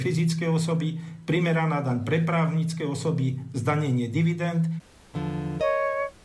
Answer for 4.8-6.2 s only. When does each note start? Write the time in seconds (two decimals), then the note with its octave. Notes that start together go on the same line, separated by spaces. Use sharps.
5.14 E2 D3 F3
5.60 A#4 C#5 D#5